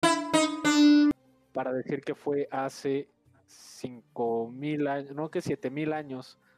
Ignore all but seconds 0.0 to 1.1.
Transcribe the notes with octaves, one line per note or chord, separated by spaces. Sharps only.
E4
D#4
D4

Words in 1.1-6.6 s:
para decir que fue hace 5 mil años, no que 7 mil años